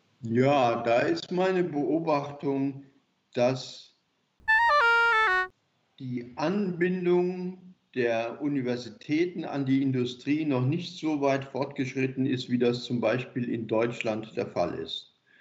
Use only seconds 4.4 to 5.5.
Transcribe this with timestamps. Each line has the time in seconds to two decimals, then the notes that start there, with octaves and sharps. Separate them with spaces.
4.49 A5
4.59 A#5
4.70 D5
4.81 A#4
5.13 A4
5.28 F#4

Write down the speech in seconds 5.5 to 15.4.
die Anbindung der Universitäten an die Industrie noch nicht so weit fortgeschritten ist, wie das zum Beispiel in Deutschland der Fall ist.